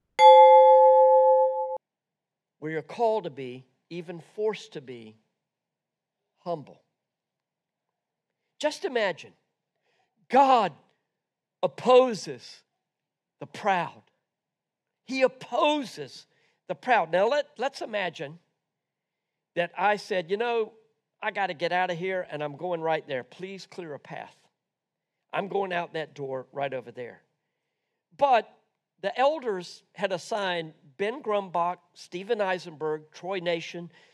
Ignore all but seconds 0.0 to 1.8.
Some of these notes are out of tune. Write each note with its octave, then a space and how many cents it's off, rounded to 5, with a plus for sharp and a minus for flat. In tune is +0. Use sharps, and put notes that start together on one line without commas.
C5 -5 A5 -45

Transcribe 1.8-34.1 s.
where you're called to be, even forced to be, humble. Just imagine God opposes the proud. He opposes the proud. Now, let, let's imagine that I said, you know, I got to get out of here and I'm going right there. Please clear a path. I'm going out that door right over there. But the elders had assigned Ben Grumbach, Stephen Eisenberg, Troy Nation,